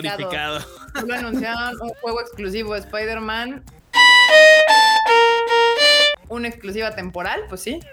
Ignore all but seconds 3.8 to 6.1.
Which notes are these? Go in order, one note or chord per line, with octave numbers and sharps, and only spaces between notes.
B5
D#5
A5
A#4
A#4
D5